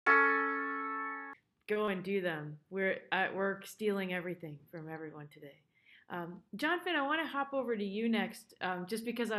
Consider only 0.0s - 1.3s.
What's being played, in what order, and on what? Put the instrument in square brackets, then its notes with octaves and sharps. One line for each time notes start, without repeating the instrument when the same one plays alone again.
[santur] C#4 A4